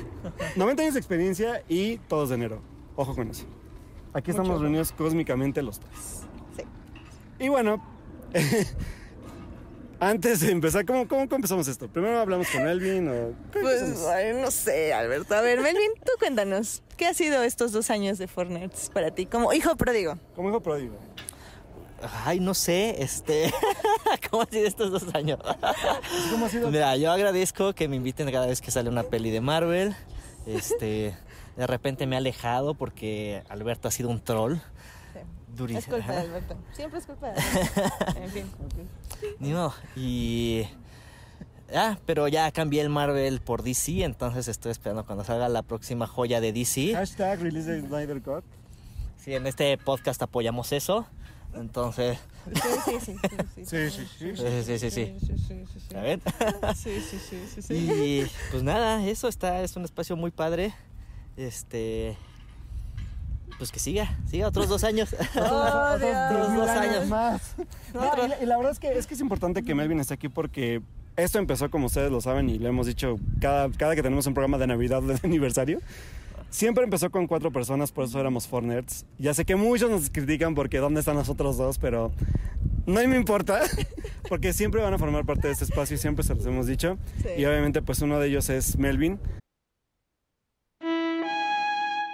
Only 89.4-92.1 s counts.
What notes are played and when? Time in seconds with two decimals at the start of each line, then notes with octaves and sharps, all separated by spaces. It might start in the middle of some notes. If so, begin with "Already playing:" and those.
90.83 E4
91.25 G#5